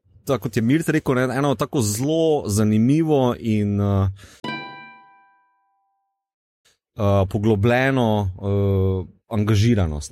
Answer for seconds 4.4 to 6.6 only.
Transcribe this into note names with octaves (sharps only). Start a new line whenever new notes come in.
G5 B5